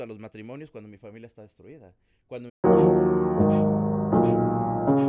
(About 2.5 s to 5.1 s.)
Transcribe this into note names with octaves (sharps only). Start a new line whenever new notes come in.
D#2 D#3 F#3
F3
F#3
G#1 G#2 D#3
B1 A#2
C#3